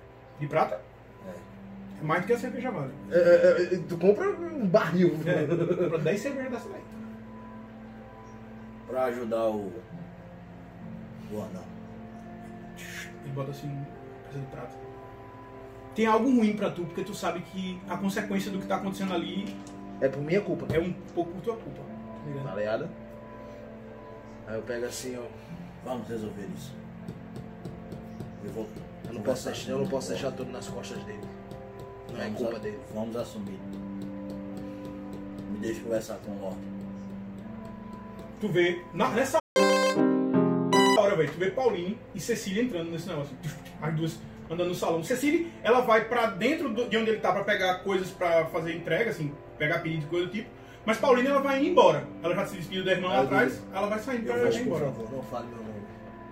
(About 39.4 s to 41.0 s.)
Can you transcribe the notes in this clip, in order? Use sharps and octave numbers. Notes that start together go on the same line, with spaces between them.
G3 D4 G4 C5
D#3 G3 C4
C3 F3 G#3
G3 C4 G4 B5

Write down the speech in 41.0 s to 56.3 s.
hora, velho, tu vê Pauline e Cecília entrando nesse negócio. As duas andando no salão. Cecília, ela vai pra dentro de onde ele tá pra pegar coisas pra fazer entrega, assim, pegar pedido de coisa do tipo. Mas Pauline, ela vai embora. Ela já se despediu da irmã lá atrás, digo, ela vai saindo pra Eu ir vou, por embora. favor, não fale meu nome.